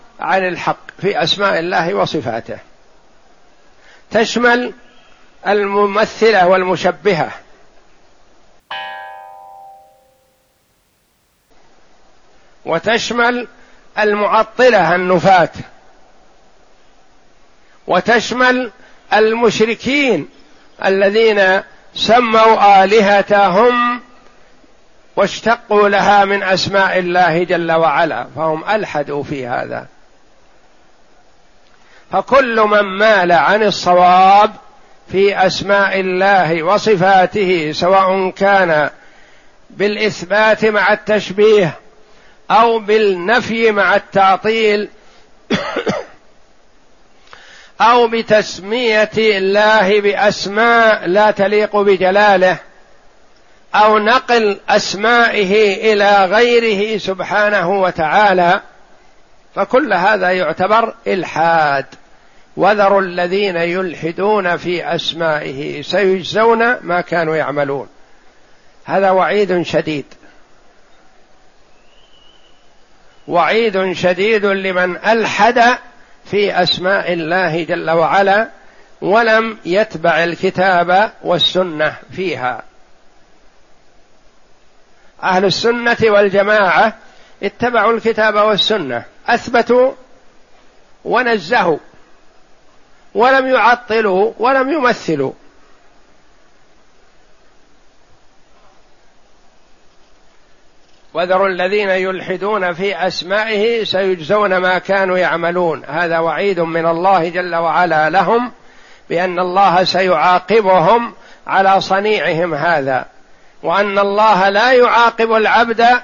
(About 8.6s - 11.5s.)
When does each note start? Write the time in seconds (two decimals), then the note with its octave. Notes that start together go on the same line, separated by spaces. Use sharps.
8.70 C5 C#5 D#5 G5 A5 B5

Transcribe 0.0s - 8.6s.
عن الحق في أسماء الله وصفاته. تشمل الممثلة والمشبهة.